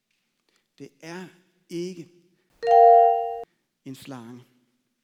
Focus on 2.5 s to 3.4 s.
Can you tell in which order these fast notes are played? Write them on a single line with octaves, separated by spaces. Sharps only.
A#4 F5 G5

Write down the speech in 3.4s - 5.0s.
en slange.